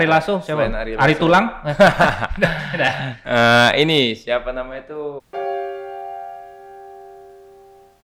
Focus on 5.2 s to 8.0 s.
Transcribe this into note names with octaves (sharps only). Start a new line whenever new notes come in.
G4 C#5 F5 G5